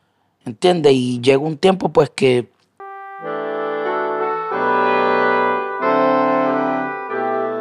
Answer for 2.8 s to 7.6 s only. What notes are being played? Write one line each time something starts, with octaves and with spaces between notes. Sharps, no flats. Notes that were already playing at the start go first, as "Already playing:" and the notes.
Already playing: G4
E3 A3 D4
F#4 A4
F#4 A4
B2 F#3 A3 D4 G4 B4
D3 F#3 C4 E4 A4 C5
G4 B4
B2 A3 E4 G4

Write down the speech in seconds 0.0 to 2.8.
¿Entiendes? Y llega un tiempo pues que